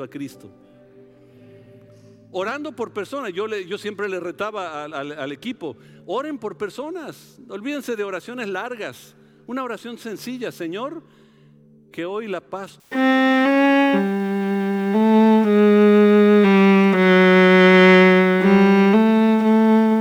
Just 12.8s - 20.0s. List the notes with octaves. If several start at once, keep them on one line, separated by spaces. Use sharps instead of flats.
C4
C#4
G3
A3
G#3
G3
F#3
G3
A3
A3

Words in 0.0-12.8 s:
a Cristo. Orando por personas, yo, yo siempre le retaba al, al equipo, oren por personas, olvídense de oraciones largas, una oración sencilla, Señor, que hoy la paz